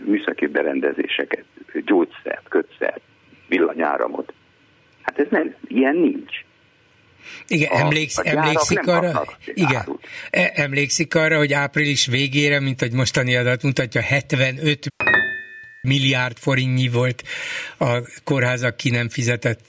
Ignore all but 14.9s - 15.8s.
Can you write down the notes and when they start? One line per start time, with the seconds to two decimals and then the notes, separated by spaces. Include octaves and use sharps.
15.00 D#7
15.07 A#6
15.14 A6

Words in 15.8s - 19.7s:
milliárd forintnyi volt a kórházak ki nem fizetett